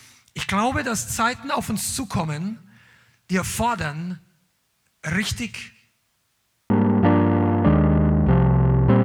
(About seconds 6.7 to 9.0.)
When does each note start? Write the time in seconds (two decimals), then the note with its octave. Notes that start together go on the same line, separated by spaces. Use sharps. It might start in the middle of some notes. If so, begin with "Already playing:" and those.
Already playing: G#2 G3 A#3 D4
7.03 G2 F3 A#3 D4
7.65 D#2 D#3 G#3 D4
8.26 C2 C3 F3
8.88 A#2 G3 C4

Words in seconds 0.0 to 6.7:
Ich glaube, dass Zeiten auf uns zukommen, die erfordern richtig,